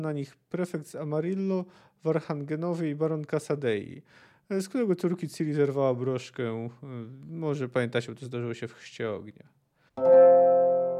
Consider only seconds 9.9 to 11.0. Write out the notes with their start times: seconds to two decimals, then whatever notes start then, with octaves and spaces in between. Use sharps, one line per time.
9.97 C3
10.05 F3
10.13 C4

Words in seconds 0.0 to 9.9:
na nich prefekt z Amarillo, Warhangenowy i baron Casadei, y, z którego córki Ciri zerwała broszkę. Yy, może pamiętacie, bo to zdarzyło się w chrzcie ognia.